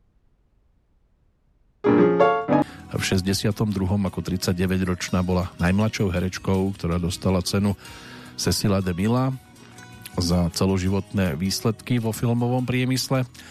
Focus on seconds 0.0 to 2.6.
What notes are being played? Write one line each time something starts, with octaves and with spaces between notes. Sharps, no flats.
G2 A#2 G#4
F3 C#4 G#4
A4 C#5 F5
D2 B3 D4 D#4 G#5